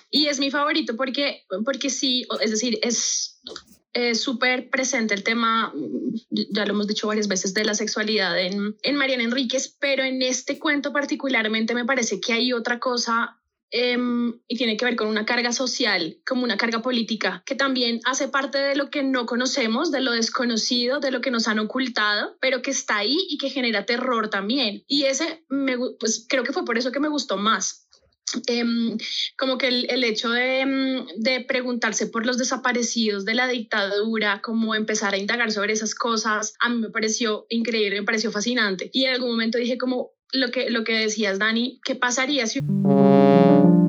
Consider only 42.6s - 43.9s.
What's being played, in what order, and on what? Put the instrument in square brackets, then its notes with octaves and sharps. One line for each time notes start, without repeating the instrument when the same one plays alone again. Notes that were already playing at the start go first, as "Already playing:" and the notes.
Already playing: [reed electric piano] D3
G3
[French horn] C#3 [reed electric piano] G3
[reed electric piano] G3
D4
F3
D4
F3